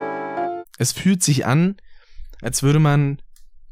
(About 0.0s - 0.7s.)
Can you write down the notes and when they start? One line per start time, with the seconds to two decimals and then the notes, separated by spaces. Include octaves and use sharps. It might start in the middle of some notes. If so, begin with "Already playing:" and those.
Already playing: D3 G3 C#4 E4 A4
0.37 F4